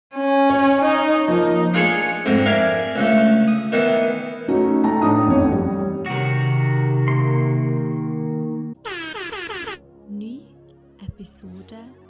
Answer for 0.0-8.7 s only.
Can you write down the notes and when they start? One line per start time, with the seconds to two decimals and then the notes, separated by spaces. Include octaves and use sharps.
0.14 C#4
0.50 C#5
0.82 D#4
1.28 F3 A#3 D#4
1.74 D4 F4 G#4 A4 C#5
2.26 F2 G#2 D3
2.46 A#4 D5 E5 F5 G#5
2.96 C#2 D3 A3
3.48 D#6
3.72 D#3 E3 B3
4.48 A3 C#4 D#4 F#4
4.84 A3 A5 A#5
5.02 A2 D4 D#4 D#6
5.28 A1 F2 C#5
5.52 G3
6.06 C3 D#3 F#4
7.08 A#3 C6